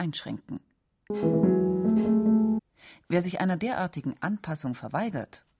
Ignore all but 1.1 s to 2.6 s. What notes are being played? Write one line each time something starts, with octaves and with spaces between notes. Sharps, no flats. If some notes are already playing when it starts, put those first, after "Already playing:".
Already playing: G#3
E3
E3
F#3
A3
G#3
A3
A3